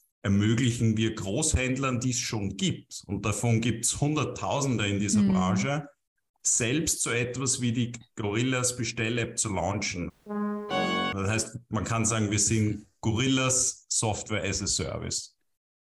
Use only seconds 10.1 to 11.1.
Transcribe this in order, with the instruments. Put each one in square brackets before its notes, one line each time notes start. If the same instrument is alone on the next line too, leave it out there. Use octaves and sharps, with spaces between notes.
[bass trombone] G#3
[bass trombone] F#1 [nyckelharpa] C#5 F#5